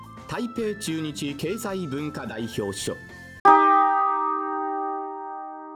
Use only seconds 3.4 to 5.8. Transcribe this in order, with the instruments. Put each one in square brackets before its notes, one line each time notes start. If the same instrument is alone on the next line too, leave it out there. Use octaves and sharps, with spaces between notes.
[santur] D#4 G4